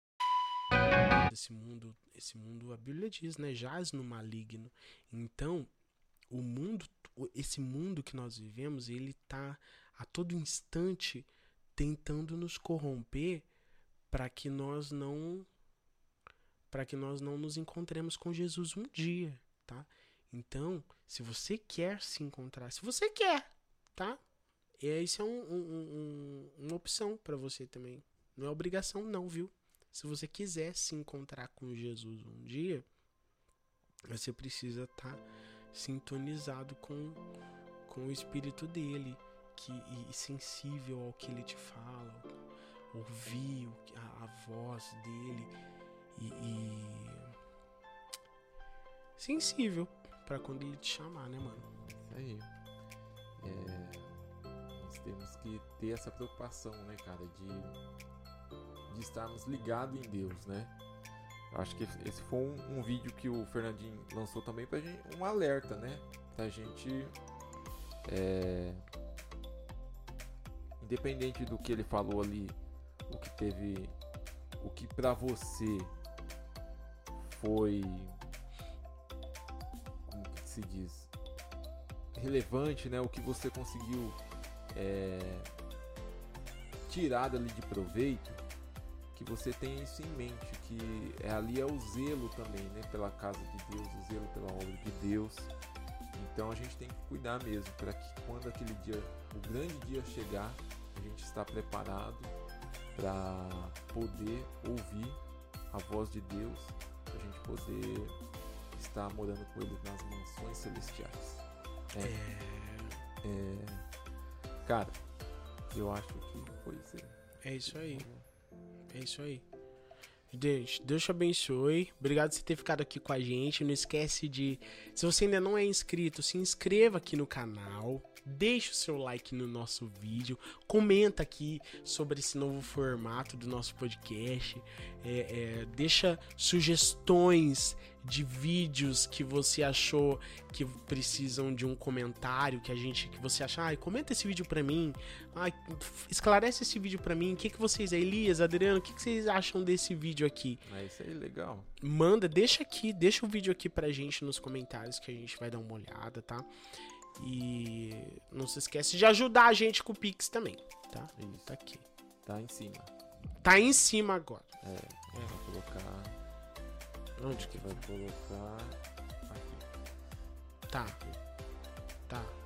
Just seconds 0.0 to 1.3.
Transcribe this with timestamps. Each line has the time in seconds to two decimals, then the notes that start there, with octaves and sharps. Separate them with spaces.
0.20 B5
0.71 A#1 B3 B4 C#5 G5
0.92 B1 G#2 F#4 C5 G#5
1.11 F#1 F2 B3 G4 G#5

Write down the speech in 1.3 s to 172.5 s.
Esse mundo, esse mundo, a Bíblia diz, né, jaz no maligno. Então, o mundo, esse mundo que nós vivemos, ele tá a todo instante tentando nos corromper para que nós não para que nós não nos encontremos com Jesus um dia, tá? Então, se você quer se encontrar, se você quer, tá? É, isso é um- um- um- uma opção para você também. Não é obrigação, não, viu? Se você quiser se encontrar com Jesus um dia, você precisa estar sintonizado com, com o espírito dele que, e, e sensível ao que ele te fala, ouvir a, a voz dele e, e sensível pra quando ele te chamar, né, mano? Isso aí. É, nós temos que ter essa preocupação, né, cara, de, de estarmos ligados em Deus, né? Eu acho que esse- esse foi um, um vídeo que o Fernandinho lançou também pra gente, um alerta, né? Pra gente. é, independente do que ele falou ali, o que teve. O que pra você foi. Como que se diz? relevante, né? O que você conseguiu é, tirar dali de proveito, que você tenha isso em mente, que é, ali é o zelo também, né? Pela casa de Deus, o zelo pela obra de Deus. Então a gente tem que cuidar mesmo para que quando aquele dia, o grande dia chegar, a gente está preparado para poder ouvir a voz de Deus, a gente poder estar morando com Ele nas mansões celestiais. É. É, Cara, eu acho que foi isso aí. É isso aí. É isso aí. Gente, Deus te abençoe. Obrigado por ter ficado aqui com a gente. Não esquece de. Se você ainda não é inscrito, se inscreva aqui no canal. Deixe o seu like no nosso vídeo. Comenta aqui sobre esse novo formato do nosso podcast. É, é, deixa sugestões de vídeos que você achou que precisam de um comentário que a gente que você acha, ai, comenta esse vídeo pra mim. Ai, esclarece esse vídeo pra mim. O que, que vocês, Elias, Adriano, o que, que vocês acham desse vídeo aqui? É isso aí, legal. Manda, deixa aqui, deixa o vídeo aqui pra gente nos comentários que a gente vai dar uma olhada, tá? E não se esquece de ajudar a gente com o Pix também, tá? Isso. Tá aqui. Tá em cima. Tá em cima agora. É, vai colocar. Onde que Vai colocar. Aqui. tá? Tá.